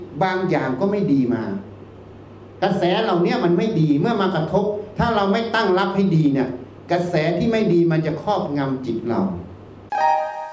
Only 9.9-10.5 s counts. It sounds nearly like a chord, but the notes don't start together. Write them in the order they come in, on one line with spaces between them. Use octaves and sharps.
G#5 G5 D#5 A#5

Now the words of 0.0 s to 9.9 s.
บางอย่างก็ไม่ดีมากระแสเหล่านี้มันไม่ดีเมื่อมากระทบถ้าเราไม่ตั้งรับให้ดีเนี่ยกระแสที่ไม่ดีมันจะครอบงำจิตเรา